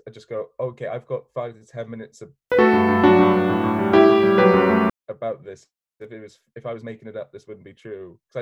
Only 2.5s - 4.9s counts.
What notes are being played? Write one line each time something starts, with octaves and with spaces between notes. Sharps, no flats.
B4
A3 F#4 A4
G2
G2
F#3 D4 F#4
G2
G2
A2
A2
G3
A2 E4 G4
A2
G3
F#3 G4 B4
F#2
A3